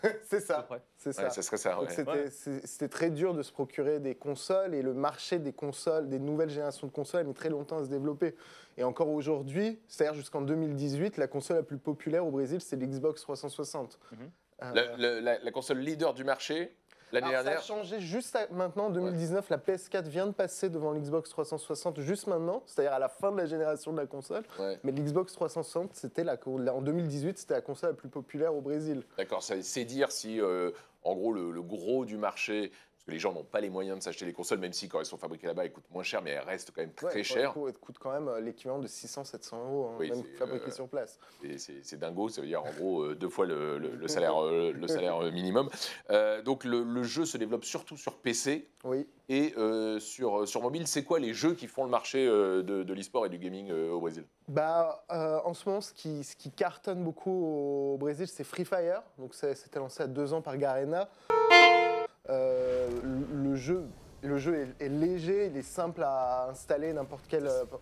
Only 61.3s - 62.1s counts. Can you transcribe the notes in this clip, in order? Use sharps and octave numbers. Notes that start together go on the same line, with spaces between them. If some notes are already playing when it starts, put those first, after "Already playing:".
Already playing: A4 A#4
F4